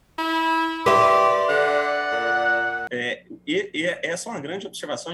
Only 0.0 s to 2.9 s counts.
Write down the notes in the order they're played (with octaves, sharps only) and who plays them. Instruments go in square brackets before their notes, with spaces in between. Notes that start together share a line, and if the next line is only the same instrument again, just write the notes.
[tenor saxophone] E4
[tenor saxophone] G4 [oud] B4 E5 [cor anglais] D5 [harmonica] C6
[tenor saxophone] D3 [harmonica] F#5
[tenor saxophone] A#2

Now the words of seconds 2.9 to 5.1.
É, e, e, essa é uma grande observação.